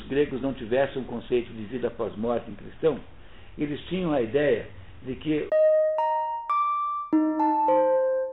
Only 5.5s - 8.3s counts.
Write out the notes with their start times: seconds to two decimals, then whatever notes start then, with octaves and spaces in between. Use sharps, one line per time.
5.52 D#5
5.98 A#5
6.50 D6
7.13 D#4
7.40 A5
7.68 C5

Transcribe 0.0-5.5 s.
gregos não tivessem um conceito de vida pós-morte em cristão, eles tinham a ideia de que